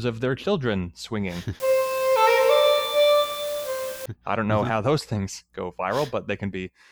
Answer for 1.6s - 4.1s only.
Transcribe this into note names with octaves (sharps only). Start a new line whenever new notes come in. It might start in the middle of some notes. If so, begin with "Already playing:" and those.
C5
A4
A#4
C5
D5
D5
C5